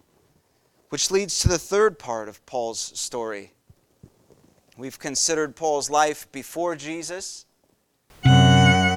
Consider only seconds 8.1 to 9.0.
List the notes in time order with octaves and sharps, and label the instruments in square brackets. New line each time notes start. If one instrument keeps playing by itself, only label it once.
[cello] F#2 F#5 [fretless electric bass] C3